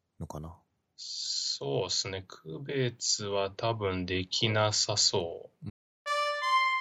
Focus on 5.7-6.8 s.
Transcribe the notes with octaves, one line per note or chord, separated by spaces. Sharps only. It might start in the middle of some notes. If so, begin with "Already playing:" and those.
D5
C6